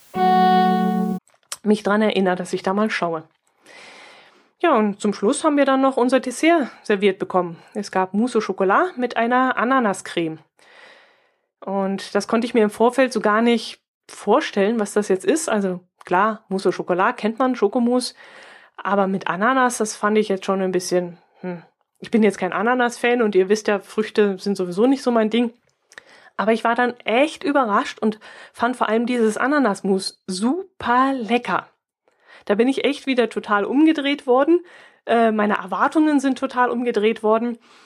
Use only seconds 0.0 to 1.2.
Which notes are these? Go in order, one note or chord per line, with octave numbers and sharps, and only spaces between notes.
F#3 A3 F#4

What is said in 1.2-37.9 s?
mich dran erinnern, dass ich da mal schaue. Ja, und zum Schluss haben wir dann noch unser Dessert serviert bekommen. Es gab Mousse au Chocolat mit einer Ananascreme. Und das konnte ich mir im Vorfeld so gar nicht vorstellen, was das jetzt ist. Also klar, Mousse au Chocolat kennt man, Schokomousse. Aber mit Ananas, das fand ich jetzt schon ein bisschen, hm. Ich bin jetzt kein Ananas-Fan und ihr wisst ja, Früchte sind sowieso nicht so mein Ding. Aber ich war dann echt überrascht und fand vor allem dieses Ananasmus super lecker. Da bin ich echt wieder total umgedreht worden. Äh, meine Erwartungen sind total umgedreht worden.